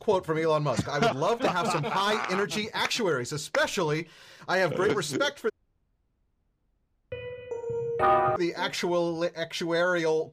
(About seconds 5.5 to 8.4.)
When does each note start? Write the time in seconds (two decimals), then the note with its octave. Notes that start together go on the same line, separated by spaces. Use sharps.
7.12 B4
7.51 A#4
7.99 B3 F4 F#4 D#5 G5 D6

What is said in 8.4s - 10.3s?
the actual actuarial